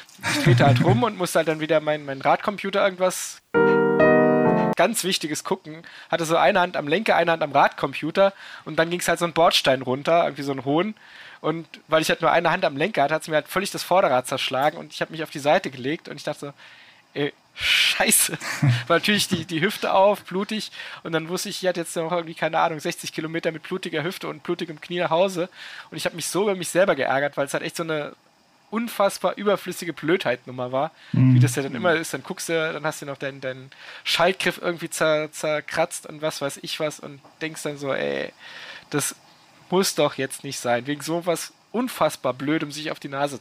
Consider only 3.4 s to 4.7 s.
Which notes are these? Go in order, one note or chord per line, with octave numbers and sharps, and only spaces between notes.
D#3 G3 B3 A#4
D#3 G3 B3 D#5
D3 F3 A3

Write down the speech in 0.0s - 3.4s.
Ich drehte halt rum und musste halt dann wieder mein, mein Radcomputer irgendwas